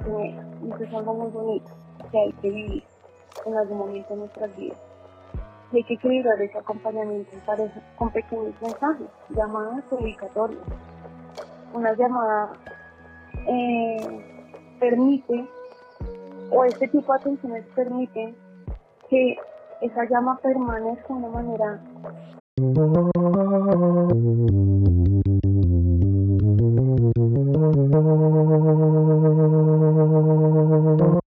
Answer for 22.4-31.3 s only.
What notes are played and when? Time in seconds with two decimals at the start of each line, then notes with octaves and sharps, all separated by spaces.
22.58 C3
22.75 D#3
22.95 F3
23.15 F3
23.34 G3
23.72 F3
24.10 A#2
24.48 G2
24.86 F2
25.06 G2
25.26 G2
25.43 G2
25.63 F2
26.02 G2
26.40 G#2
26.59 A#2
26.77 C3
26.98 A#2
27.16 A#2
27.36 C#3
27.54 D#3
27.73 C#3
27.93 D#3
30.99 F3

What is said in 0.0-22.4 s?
tiene, eso es algo muy bonito que hay que vivir. en algún momento de nuestras vidas. Y hay que equilibrar ese acompañamiento en pareja con pequeños mensajes, llamadas ubicatorias. Una llamada eh, permite, o este tipo de atenciones permiten que esa llama permanezca de una manera